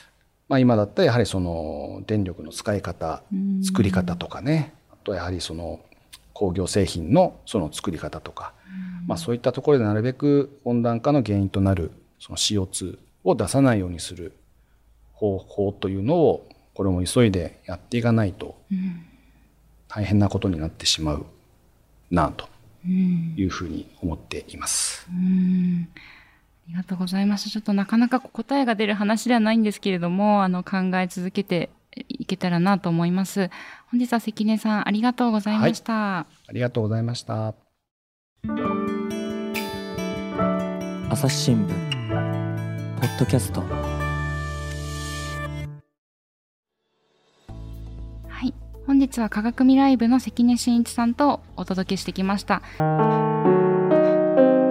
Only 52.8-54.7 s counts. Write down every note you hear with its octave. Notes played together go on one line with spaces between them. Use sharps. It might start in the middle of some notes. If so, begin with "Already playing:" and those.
Already playing: D#3
A3
F#3
D#4
C4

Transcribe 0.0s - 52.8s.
まあ、今だったらやはりその電力の使い方うん。作り方とかねあとやはりその工業製品のその作り方とか、まあ、そういったところでなるべく温暖化の原因となるその CO2 を出さないようにする 方法というのをこれも急いでやっていかないとうん大変なことになってしまうなとうんいうふうに思っています。うんありがとうございました。ちょっとなかなか答えが出る話ではないんですけれども、あの、考え続けていけたらなと思います。本日は関根さん、ありがとうございました。ありがとうございました。朝日新聞ポッドキャスト本日は科学未来部の関根真一さんとお届けしてきました。